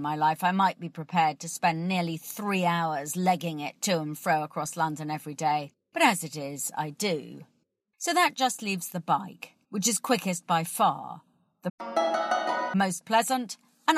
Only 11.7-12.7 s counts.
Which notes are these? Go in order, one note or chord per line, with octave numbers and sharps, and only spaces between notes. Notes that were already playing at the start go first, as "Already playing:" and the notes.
F#3 A#3
E5 G#5
D#5 F#5
D#5 F#5
F#3 B3 D#4 B4 D#5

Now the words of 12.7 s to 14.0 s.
most pleasant, and